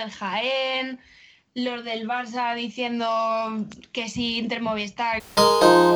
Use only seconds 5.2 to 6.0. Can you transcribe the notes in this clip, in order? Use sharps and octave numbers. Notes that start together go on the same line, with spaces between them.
G#3 A#4 D#5
F3 D#4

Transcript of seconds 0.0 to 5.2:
del Jaén, los del Barça diciendo que si Inter Movistar,